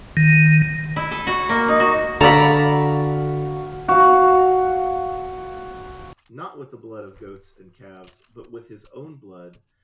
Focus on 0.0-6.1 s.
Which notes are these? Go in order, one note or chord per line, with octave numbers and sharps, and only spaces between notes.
D#3
E4
A4
F#4
A#3
D#4
F#4
D3 F#4 A4 D5 F5 A#5 B5 C#6
F#4 F5